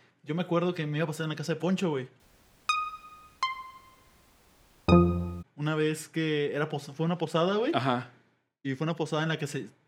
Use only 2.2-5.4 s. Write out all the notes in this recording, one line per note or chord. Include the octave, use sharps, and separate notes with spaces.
D#6
C6
F2 F3 D#6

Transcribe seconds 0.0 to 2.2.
yo me acuerdo que me iba a pasar en la casa de Poncho, güey.